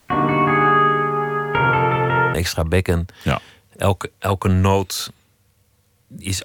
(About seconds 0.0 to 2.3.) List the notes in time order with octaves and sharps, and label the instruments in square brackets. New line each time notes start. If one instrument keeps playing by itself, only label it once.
[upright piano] D3 G3 A#3 D#4 [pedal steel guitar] F#4
[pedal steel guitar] F#4
G#4
[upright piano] F2 C3 F3 [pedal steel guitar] A#4
[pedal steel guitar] A4
A4
A#4